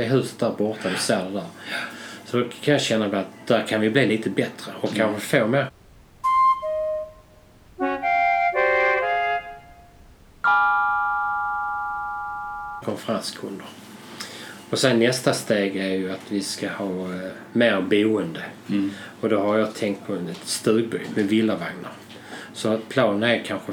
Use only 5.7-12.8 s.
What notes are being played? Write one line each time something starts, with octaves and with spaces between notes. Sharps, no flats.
C6
D#5
C#4 F#4
F5 G5
F#4 G4 C5 D5
G#4 F5
G#5 B5 D6 F6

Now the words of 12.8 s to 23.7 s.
konferenskunder. Och sen nästa steg är ju att vi ska ha eh, mer boende. Och då har jag tänkt på ett stugby med villavagnar. Så planen är kanske